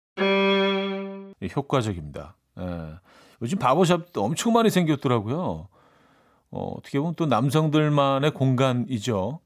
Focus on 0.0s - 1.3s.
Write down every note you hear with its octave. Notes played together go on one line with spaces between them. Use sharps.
G3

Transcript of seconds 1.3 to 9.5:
효과적입니다. 예. 요즘 바버샵도 엄청 많이 생겼더라고요. 어, 어떻게 보면 또 남성들만의 공간이죠.